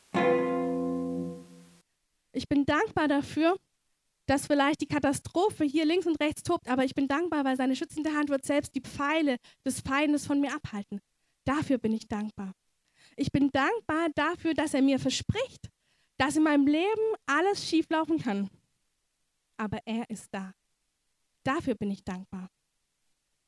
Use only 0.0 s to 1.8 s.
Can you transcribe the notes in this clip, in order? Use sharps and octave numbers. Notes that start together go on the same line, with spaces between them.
F2 F4 B4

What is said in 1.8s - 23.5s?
Ich bin dankbar dafür, dass vielleicht die Katastrophe hier links und rechts tobt, aber ich bin dankbar, weil seine schützende Hand wird selbst die Pfeile des Feindes von mir abhalten. Dafür bin ich dankbar. Ich bin dankbar dafür, dass er mir verspricht, dass in meinem Leben alles schieflaufen kann. Aber er ist da. Dafür bin ich dankbar.